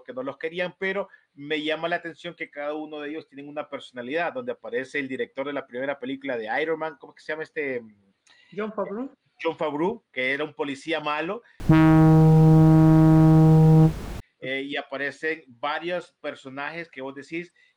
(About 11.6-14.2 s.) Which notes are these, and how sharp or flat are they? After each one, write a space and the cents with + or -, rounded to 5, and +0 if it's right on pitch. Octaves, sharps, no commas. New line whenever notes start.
D#3 +30